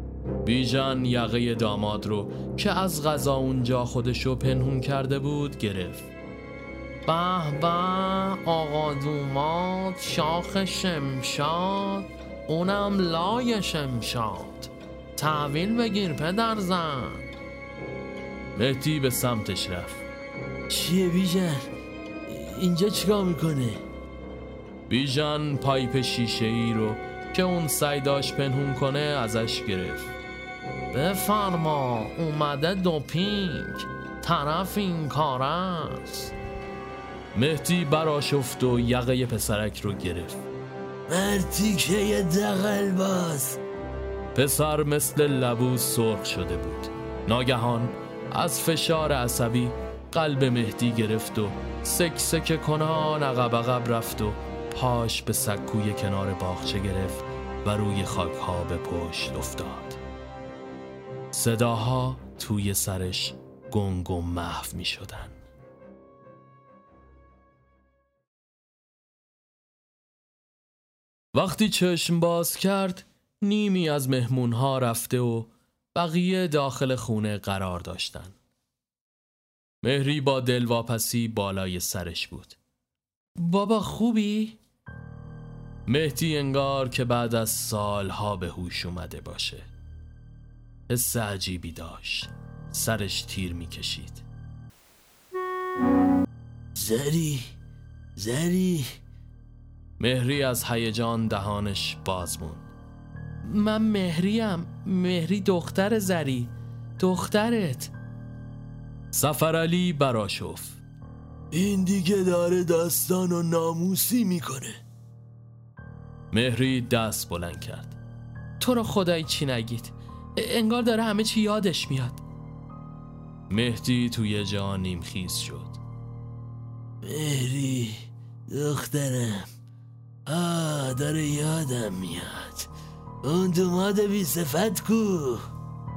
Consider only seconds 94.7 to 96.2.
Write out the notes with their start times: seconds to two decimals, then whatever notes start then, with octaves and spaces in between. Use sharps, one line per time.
95.34 F#4
95.78 F#2 B3 C#4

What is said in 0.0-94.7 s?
بیژن یقه داماد رو که از غذا اونجا خودشو پنهون کرده بود گرفت. به به آقا دوماد شاخ شمشاد اونم لای شمشاد. تحویل بگیر پدر زن. مهدی به سمتش رفت. چیه بیژن؟ اینجا چیکار می‌کنه؟ بیژن پایپ شیشه ای رو که اون سعی داشت پنهون کنه ازش گرفت. بفرما اومده دوپینگ. طرف این کار است. مهدی براشفت و یقه پسرک رو گرفت. مرتی که یه دقل باز. پسر مثل لبو سرخ شده بود. ناگهان از فشار عصبی قلب مهدی گرفت و سک سک کنان عقب عقب رفت و پاش به سکوی کنار باغچه گرفت و روی خاک ها به پشت افتاد. صداها توی سرش گنگ و محو می شدن. وقتی چشم باز کرد نیمی از مهمون ها رفته و بقیه داخل خونه قرار داشتن مهری با دلواپسی بالای سرش بود بابا خوبی؟ مهدی انگار که بعد از سالها به هوش اومده باشه حس عجیبی داشت. سرش تیر می‌کشید.